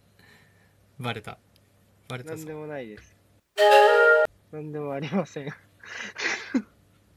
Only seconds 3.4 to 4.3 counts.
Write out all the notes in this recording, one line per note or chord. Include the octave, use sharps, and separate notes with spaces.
G#4 D#5
C#5
D#5
A#4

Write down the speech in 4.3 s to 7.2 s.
なんでもありません。